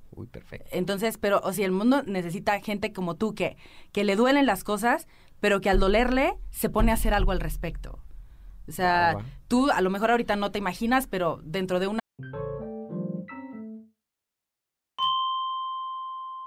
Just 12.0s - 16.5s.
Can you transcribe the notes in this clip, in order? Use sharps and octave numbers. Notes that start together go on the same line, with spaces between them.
C3 G6
A1 C#3 A4 C5 C#5
A3 A4 D5 G5
D#3 F3 G3 A3 D4 C5
C4 C#4 A#5 E6 B6
A3
C6 G7